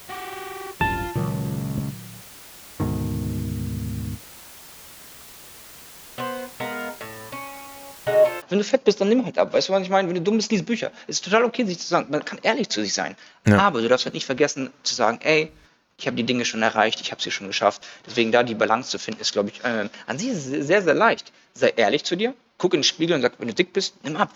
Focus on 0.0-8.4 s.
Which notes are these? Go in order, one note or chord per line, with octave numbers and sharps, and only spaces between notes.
F#4 G4
D1 A1 G2 F4 A5
C#2 A#2 D#3 F#3
D2 G#2 B2 D#3
B3 C5
G#3 B3 A#4 F5
A2
C#4
D3 G#3 D#4 F#4
F4 A4 C5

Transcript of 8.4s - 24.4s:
Wenn du fett bist, dann nimm halt ab. Weißt du, was ich meine? Wenn du dumm bist, lies Bücher. Es ist total okay, sich zu sagen, man kann ehrlich zu sich sein. Ja. Aber du darfst halt nicht vergessen zu sagen, ey, ich habe die Dinge schon erreicht, ich habe sie schon geschafft. Deswegen da die Balance zu finden, ist, glaube ich, äh, an sich sehr, sehr leicht. Sei ehrlich zu dir, guck in den Spiegel und sag, wenn du dick bist, nimm ab.